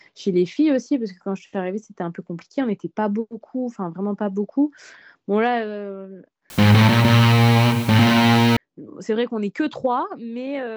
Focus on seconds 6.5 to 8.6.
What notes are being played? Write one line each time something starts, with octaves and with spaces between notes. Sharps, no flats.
G#2
A2
A#2
A#2
A2
A#2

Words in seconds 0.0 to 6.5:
chez les filles aussi, parce que quand je suis arrivée, c'était un peu compliqué. On n'était pas beaucoup, enfin vraiment pas beaucoup. Bon, là,